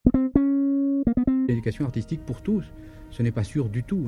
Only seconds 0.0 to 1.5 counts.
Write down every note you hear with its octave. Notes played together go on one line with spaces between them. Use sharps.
B3
C4
C#4
A#3
B3
C4